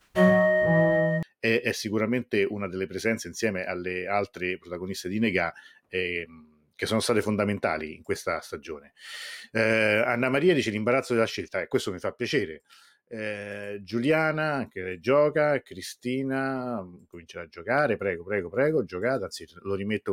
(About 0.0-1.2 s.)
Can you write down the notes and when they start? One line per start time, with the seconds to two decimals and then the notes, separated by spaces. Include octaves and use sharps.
0.16 F#3 D#5
0.64 E3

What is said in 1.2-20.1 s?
è, è, sicuramente una delle presenze insieme alle altre protagoniste di Nega. Eh, che sono state fondamentali in questa stagione. Eh, Anna Maria dice l'imbarazzo della scelta, e questo mi fa piacere. Eh, Giuliana che gioca, Cristina comincia a giocare, prego, prego, prego, giocate, anzi lo rimetto